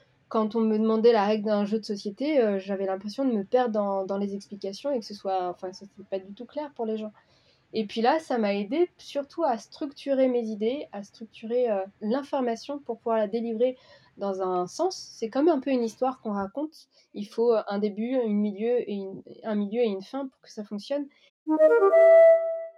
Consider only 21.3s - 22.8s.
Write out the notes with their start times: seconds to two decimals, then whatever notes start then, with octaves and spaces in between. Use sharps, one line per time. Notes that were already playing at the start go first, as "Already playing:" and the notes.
21.47 D#4
21.58 D#5
21.69 A#4
21.80 G4
21.91 E5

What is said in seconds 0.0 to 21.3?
quand on me demandait la règle d'un jeu de société, euh, j'avais l'impression de me perdre dans, dans les explications et que ce soit. Enfin, ça c'était pas du tout clair pour les gens. Et puis là, ça m'a aidé surtout à structurer mes idées, à structurer l'information pour pouvoir la délivrer dans un sens. C'est comme un peu une histoire qu'on raconte. Il faut un début, une milieu et un milieu et une fin pour que ça fonctionne.